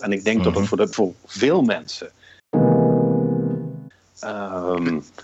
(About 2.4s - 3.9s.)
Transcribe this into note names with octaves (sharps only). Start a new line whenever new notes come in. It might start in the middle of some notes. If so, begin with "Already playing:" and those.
C3 D#3 E3 G#3 A#3 B3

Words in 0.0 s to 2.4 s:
En ik denk dat het voor, de, voor veel mensen